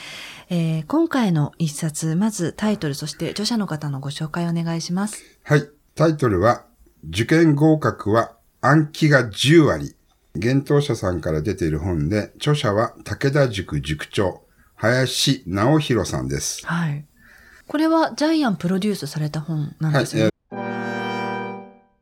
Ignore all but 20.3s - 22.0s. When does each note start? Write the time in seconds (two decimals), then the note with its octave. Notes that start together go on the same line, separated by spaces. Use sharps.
20.53 A#2 G3 A#3 B3 G5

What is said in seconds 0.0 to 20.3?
えー今回の一冊、まずタイトル、そして著者の方のご紹介お願いします。はい。タイトルは、受験合格は暗記が10割。幻冬者さんから出ている本で、著者は武田塾塾長、林直弘さんです。はい。これはジャイアンプロデュースされた本なんですよね。